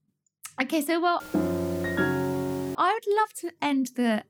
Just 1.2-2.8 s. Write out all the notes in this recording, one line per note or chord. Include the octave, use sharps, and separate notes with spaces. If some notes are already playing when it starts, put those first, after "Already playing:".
Already playing: F6
F#2 F3
A#6
C#3 F#3 F6 G#6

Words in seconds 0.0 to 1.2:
Okay, so well,